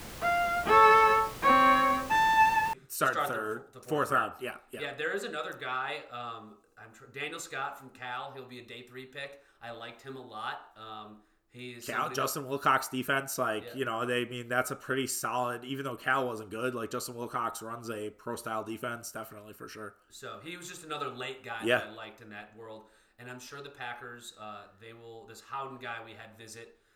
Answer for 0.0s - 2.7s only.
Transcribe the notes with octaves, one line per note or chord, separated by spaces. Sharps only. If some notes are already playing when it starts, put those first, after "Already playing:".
F5
A4 C#5
C4 C#5
A5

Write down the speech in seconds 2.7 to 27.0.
the, start, the- third, the fourth round. Yeah, yeah, Yeah. there is another guy. Um, I'm tr- Daniel Scott from Cal. He'll be a day three pick. I liked him a lot. Um, he's Cal, Justin Wilcox defense, like Yeah. you know, they I mean that's a pretty solid. Even though Cal wasn't good, like Justin Wilcox runs a pro style defense, definitely for sure. So he was just another late guy Yeah. that I liked in that world. And I'm sure the Packers, uh, they will. This Howden guy we had visit,